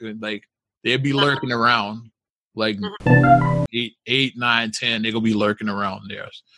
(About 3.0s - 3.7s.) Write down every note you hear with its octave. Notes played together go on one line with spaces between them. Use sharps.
C3 E3 B3 D4 A5
F5
B5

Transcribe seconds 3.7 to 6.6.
eight, eight, nine, ten. They're gonna be lurking around there.